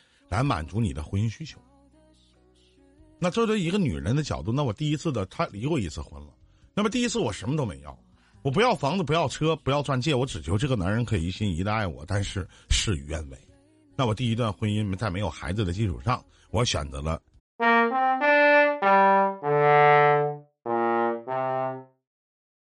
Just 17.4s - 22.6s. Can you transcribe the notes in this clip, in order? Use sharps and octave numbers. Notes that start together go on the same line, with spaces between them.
A#3
C4
D4
G3
D3
A#2
C3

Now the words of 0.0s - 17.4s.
来满足你的婚姻需求。那作为一个女人的角度，那我第一次的她离过一次婚了，那么第一次我什么都没要，我不要房子，不要车，不要钻戒，我只求这个男人可以一心一意的爱我，但是事与愿违。那我第一段婚姻在没有孩子的基础上，我选择了